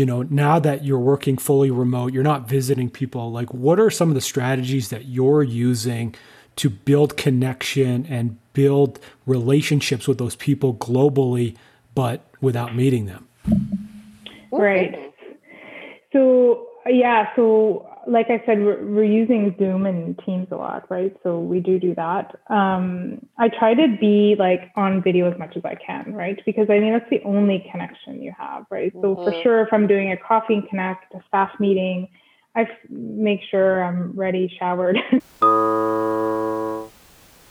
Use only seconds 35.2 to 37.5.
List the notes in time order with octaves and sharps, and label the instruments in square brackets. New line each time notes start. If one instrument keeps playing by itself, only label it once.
[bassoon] A2 [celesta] D#6